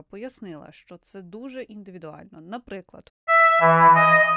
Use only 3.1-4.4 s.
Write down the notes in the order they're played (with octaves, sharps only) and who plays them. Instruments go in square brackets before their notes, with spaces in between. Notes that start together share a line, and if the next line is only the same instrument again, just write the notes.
[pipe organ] E5
E3
D#5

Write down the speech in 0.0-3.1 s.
пояснила, що це дуже індивідуально. Наприклад,